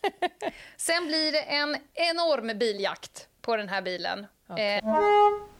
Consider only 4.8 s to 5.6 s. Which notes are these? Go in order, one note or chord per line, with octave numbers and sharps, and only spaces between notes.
A3
D#4
G#4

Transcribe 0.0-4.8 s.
Sen blir det en enorm biljakt på den här bilen. Okej.